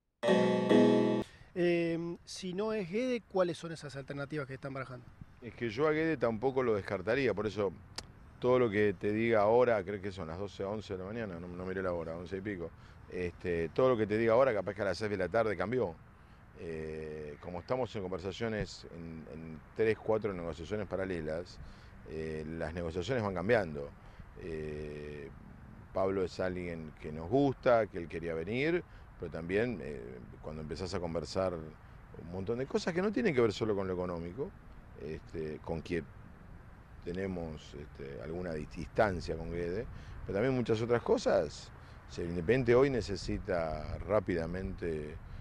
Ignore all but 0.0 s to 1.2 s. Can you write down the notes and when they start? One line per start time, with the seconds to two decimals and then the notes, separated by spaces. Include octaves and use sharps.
0.23 A#2
0.28 G#2 B2 F#3
0.70 G#2 B2 B3 E4 G#4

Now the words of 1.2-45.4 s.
Eh, si no es Guede, ¿cuáles son esas alternativas que están barajando? Es que yo a Guede tampoco lo descartaría, por eso todo lo que te diga ahora, creo que son las 12, 11 de la mañana, no, no miré la hora, 11 y pico, este, todo lo que te diga ahora capaz que a las 6 de la tarde cambió. Eh, como estamos en conversaciones, en, en 3, 4 negociaciones paralelas, eh, las negociaciones van cambiando. Eh, Pablo es alguien que nos gusta, que él quería venir, pero también eh, cuando empezás a conversar un montón de cosas que no tienen que ver solo con lo económico, este, con quien tenemos este, alguna di- distancia con Guede, pero también muchas otras cosas. Si el Independiente hoy necesita rápidamente